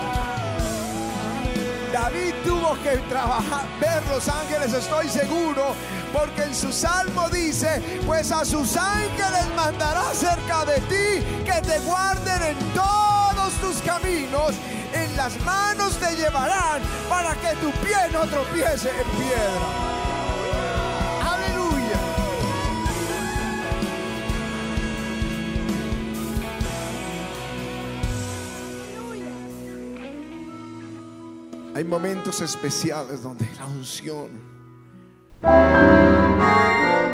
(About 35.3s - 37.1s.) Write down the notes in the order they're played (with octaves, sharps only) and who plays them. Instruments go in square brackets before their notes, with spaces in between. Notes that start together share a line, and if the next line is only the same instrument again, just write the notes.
[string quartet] D#2 D#3 C4 [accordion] F#3 E4 [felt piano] E5 G5
[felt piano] G2 G6
[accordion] A3 F#4 G#4 [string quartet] A#4 F5 A#6
[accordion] B2 F3 D4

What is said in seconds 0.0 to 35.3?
David tuvo que trabajar, ver los ángeles, estoy seguro, porque en su salmo dice, pues a sus ángeles mandará cerca de ti que te guarden en todos tus caminos, en las manos te llevarán para que tu pie no tropiece en piedra. Aleluya. Hay momentos especiales donde la unción